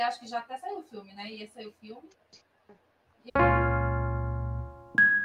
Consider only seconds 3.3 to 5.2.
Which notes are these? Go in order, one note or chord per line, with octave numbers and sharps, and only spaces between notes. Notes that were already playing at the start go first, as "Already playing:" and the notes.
C#2 A#2 C#4 F4
G#6